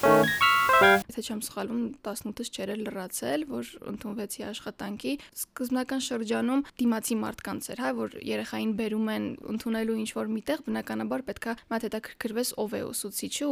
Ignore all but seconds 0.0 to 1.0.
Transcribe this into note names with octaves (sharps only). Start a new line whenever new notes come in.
D#3 A3 C#4
G#6 A#6
C#6 E6 F6 B6
C5 E5
G3 F5 G5 G#6